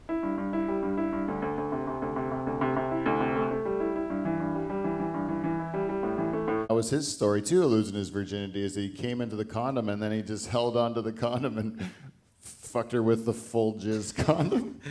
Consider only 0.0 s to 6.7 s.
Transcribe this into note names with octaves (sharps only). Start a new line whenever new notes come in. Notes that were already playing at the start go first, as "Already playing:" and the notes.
E4
G2
G2
E4
G3
G2
E4
G2
D2
D2
D2
C3
C3
D2
C3
C3
D2
C3
C3
E4
D2
C3
A3
A3
G3
E4
E4
G2
E3
G2
G3
G3
E3
E3
G2
E3
E3
E4
G3
G3
A2
E3
A3
A2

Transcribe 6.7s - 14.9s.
was his story too, losing his virginity. Is he came into the condom and then he just held onto the condom and fucked her with the full jizz condom.